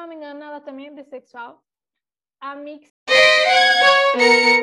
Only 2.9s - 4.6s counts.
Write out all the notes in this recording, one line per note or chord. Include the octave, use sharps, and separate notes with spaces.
C5 D#5 B6 C7 D7
F#5 G#6
C#5
B3 A#4 A#5 C#7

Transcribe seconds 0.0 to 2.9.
não me engano, ela também é bissexual. A Mix